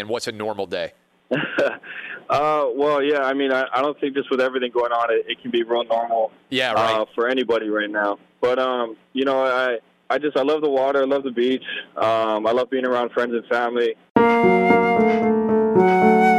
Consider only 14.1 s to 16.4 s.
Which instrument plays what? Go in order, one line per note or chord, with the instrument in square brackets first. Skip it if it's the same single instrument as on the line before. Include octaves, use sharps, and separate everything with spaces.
[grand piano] A#3 [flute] F5
[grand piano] F#3
A#3
A3
A3
A3
[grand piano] F#3 [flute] F#5
[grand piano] A3